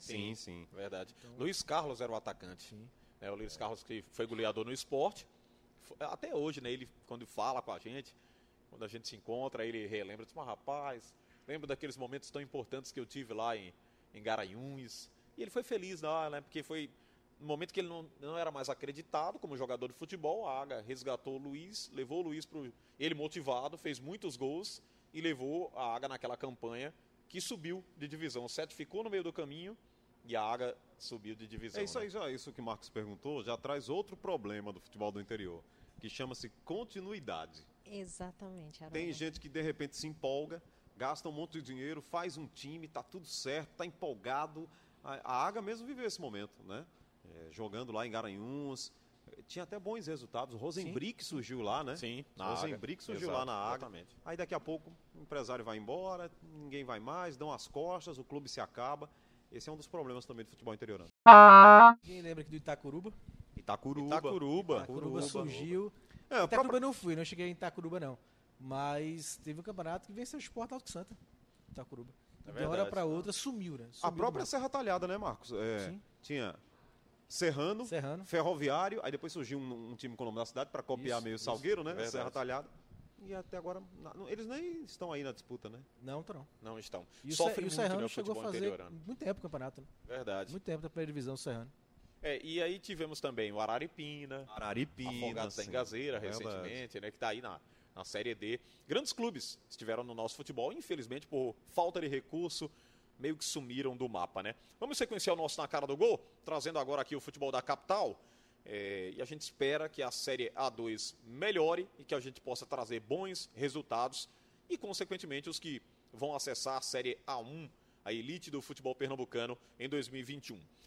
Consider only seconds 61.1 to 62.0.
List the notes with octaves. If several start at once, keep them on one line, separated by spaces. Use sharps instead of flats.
A#3
G#3
G3
G#3
A#3